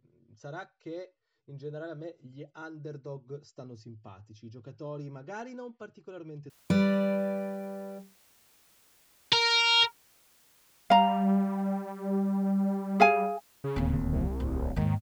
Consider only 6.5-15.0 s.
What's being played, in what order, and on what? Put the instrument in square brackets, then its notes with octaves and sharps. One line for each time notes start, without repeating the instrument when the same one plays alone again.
[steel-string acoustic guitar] G3 B4 D5
[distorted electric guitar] A#4
[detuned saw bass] G3 [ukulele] F5 A#5
[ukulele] G#4 F5 G#5
[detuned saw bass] C#3
[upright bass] D1 D#2
[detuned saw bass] C2
[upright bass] D1
[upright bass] D#2 G#2 [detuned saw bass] D#3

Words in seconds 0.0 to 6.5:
sarà che in generale a me gli underdog stanno simpatici, i giocatori magari non particolarmente